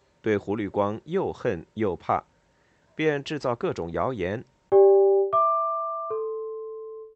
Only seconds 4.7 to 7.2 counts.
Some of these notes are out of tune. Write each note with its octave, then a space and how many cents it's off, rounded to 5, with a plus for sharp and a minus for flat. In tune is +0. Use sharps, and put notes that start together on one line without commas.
G4 +0 D5 +0 G5 +40
E5 +0 D6 +15
A4 +0 C6 +0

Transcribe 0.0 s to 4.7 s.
对胡律光又恨又怕，便制造各种谣言。